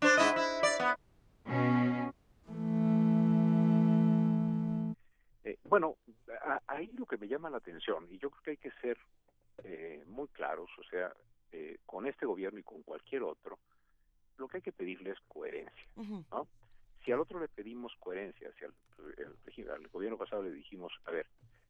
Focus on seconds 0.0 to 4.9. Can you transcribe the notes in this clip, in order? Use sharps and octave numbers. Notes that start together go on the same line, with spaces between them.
D4 C5
G#2 E4 D#5
E4
D5
B3
B2 C#4
E3 A3